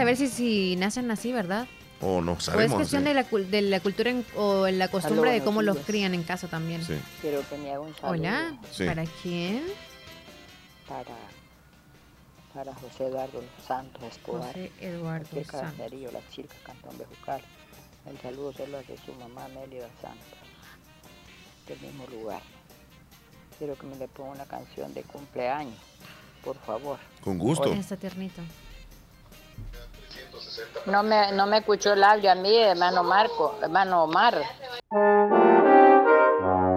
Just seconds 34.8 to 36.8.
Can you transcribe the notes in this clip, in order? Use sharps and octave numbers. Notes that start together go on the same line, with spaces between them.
G#3 A5
F#3 A3 A#3 D4 F4 G4
C4 C#4 D#4 G4
D#4 A#4 C5
F#2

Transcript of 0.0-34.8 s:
saber si, si nacen así, ¿verdad? O no O es sabemos. cuestión de la, de la cultura en- o la costumbre de cómo los crían en casa también. Sí. Quiero que me haga un saludo Hola, Sí. ¿para quién? para, para José Eduardo Santos Escobar. José Eduardo Santos. La Chilca, Cantón Bejucal. El saludo se lo hace su mamá Mélida Santos, del mismo lugar. Quiero que me le ponga una canción de cumpleaños, por favor. Con gusto. Está tiernito. No me, no me escuchó el audio a mí, hermano Marco, hermano Omar.